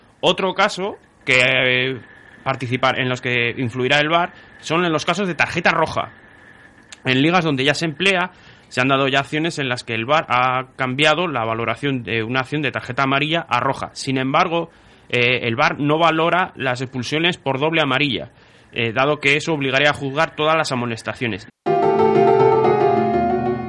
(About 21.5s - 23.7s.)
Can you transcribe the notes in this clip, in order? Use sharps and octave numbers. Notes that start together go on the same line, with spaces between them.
E3 F4 G4
G4 A4
A2
G4 A4
C3 F4 G4
G4 A4
C3 G4 A4
G4 A4
G#3 F#4 G#4
F4 G4
A2
F4
E2 F4
F#4
B2
F#4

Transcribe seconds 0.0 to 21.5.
Otro caso que eh, participar en los que influirá el VAR son en los casos de tarjeta roja en ligas donde ya se emplea, se han dado ya acciones en las que el VAR ha cambiado la valoración de una acción de tarjeta amarilla a roja. Sin embargo, eh, el VAR no valora las expulsiones por doble amarilla, eh, dado que eso obligaría a juzgar todas las amonestaciones.